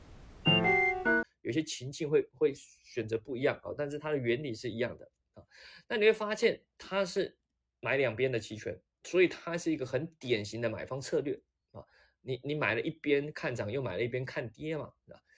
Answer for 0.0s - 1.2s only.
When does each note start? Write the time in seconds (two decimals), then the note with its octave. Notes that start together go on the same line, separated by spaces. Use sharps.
0.46 A2 F3 A3 F7
0.64 F#4 G4 C7
1.05 A#3 E4 F#6